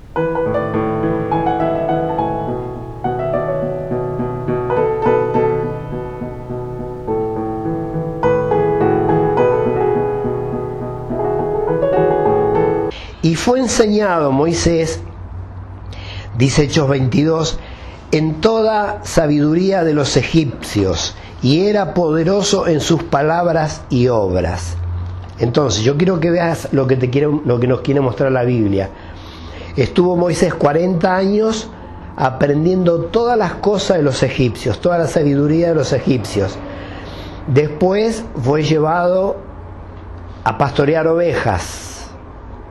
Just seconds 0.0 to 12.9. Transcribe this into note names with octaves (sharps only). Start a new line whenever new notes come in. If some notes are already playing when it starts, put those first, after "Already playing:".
E3 B4
B4
A2
D5
A2
E3
E3 G#5
F#5
E3 E5
E5
E3 F#5
A5
A2 G#5
B2
B2
B2 F#5
E5
B2 D5
C#5
B2
B2
B2
B2
B4
B2 A4
A4
B2 B4
B2 A4
B2
B2
B2
B2
B2
A2 A4
A2
E3
E3
A2 B4
E3 G#4
A2 F#4
E3 G#4
B2 B4
A4
B2 A4
F#4
G#4
B2
B2
B2
B2
B2 E4
G#4
F#4
B2 G#4
A4
E3 B4
C#5
F#4
E3 G#4
G#4
A2 G#4
E3 A4